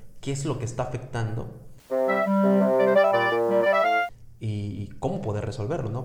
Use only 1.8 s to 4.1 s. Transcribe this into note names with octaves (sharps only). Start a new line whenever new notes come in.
C3
G3 E5
G3
C3
C3
G3 D5
C5
G3 D5
E5
A#2 D5
A#2
G3
G3 D5
E5
A2 F5